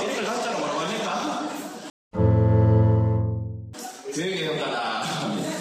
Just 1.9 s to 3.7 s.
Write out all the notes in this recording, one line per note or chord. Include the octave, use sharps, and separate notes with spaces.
F2 A2